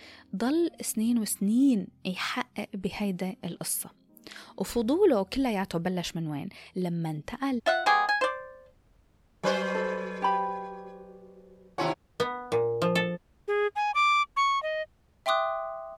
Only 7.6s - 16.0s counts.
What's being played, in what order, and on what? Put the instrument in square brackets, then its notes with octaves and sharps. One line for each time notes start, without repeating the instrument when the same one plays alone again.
[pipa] F4 E5 F#5
G#3 B3 G4 G#4
G#5
C5 D5
[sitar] F#3 B4 C5
[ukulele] A4
G4 B5
[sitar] D#2 C3 C#4 [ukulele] E4 F4 F#5
[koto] B3
A#2
F3
A4
[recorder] G#4
G#5
D6
C#6
D#5
[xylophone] E5 G5 C6 D6 D#6 F#6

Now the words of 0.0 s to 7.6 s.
ضل سنين وسنين يحقق بهيدا القصة. وفضوله كلياته بلش من وين؟ لما انتقل